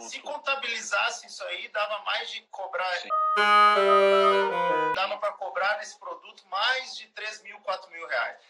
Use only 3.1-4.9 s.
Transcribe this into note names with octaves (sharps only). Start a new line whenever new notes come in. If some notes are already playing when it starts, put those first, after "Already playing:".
Already playing: D#5
G#3
D#5
G3 E5
D#5
D5
E5
D#5
B4
A#4
F3 B4
D#3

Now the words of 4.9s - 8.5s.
dava para cobrar nesse produto mais de 3 mil, 4 mil reais.